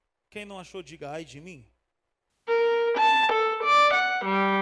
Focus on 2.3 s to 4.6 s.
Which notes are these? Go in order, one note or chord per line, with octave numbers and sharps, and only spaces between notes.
A#4
A5
A4
D5
F#5
G3